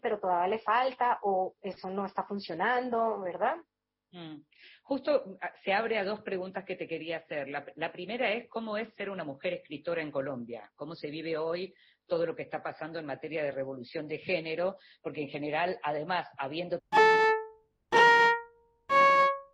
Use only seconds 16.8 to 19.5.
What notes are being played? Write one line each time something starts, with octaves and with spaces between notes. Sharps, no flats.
A4
A#4
C#5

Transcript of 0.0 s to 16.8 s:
pero todavía le falta, o eso no está funcionando, ¿verdad? Mm. Justo ah, se abre a dos preguntas que te quería hacer. La, primera es cómo es ser una mujer escritora en Colombia, cómo se vive hoy todo lo que está pasando en materia de revolución de género, porque en general, además, habiendo